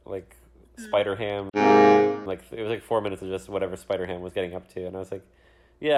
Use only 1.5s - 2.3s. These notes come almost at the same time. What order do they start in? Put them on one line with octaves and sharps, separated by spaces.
G#2 C3 A#3